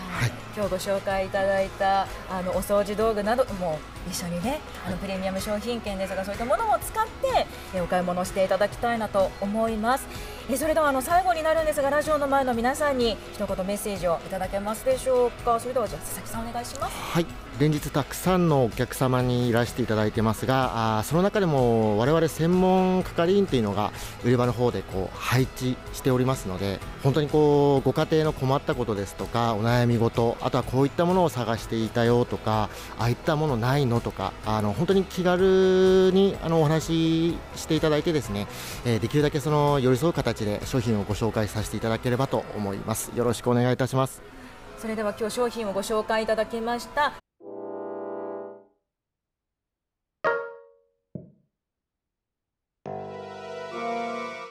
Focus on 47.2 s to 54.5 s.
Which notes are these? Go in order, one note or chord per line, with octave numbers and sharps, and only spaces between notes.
A#2 G#3 D4 E4 G4 B4
A#4 C#5 D#5
G1 A#4 B4 E5
F3 A#3 F4 C#6 D6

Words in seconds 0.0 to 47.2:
はい今日ご紹介いただいたあのお掃除道具なども一緒にねあのプレミアム商品券ですとかそういったものも使ってえお買い物していただきたいなと思います。えそれではあの最後になるんですがラジオの前の皆さんに一言メッセージをいただけますでしょうか。それではじゃあ佐々木さんお願いします。はい連日たくさんのお客様にいらしていただいてますがあその中でも我々専門係員というのが売り場の方でこう配置しておりますので本当にこうご家庭の困ったことですとかお悩み事あとはこういったものを探していたよとかああいったものないのとかあの本当に気軽にあのお話ししていただいてですね、えーできるだけその寄り添う形で商品をご紹介させていただければと思います。よろしくお願いいたします。それでは今日商品をご紹介いただきました。